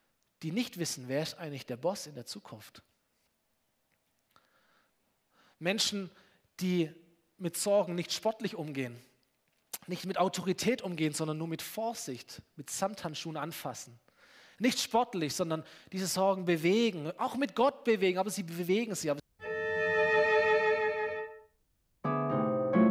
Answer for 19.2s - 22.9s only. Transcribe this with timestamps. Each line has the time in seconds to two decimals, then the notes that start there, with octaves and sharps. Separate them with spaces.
19.45 A4 D#5
22.04 D3 B3 G#4 E5 D6 D#6
22.29 A2 C3 D#4
22.73 F#3 A3 C#4 E4 F4 C#5